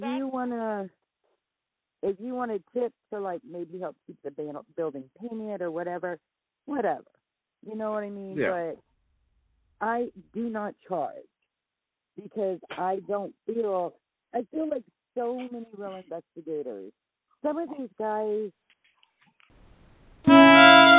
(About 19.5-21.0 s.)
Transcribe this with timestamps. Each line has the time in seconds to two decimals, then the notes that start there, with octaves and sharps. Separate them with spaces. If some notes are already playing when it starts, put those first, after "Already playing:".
20.27 C#4 E4
20.56 F5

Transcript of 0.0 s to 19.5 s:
that- you wanna, if you want a tip to like maybe help keep the ban- building painted or whatever, whatever. You know what I mean? Yeah. But I do not charge because I don't feel. I feel like so many real investigators. Some of these guys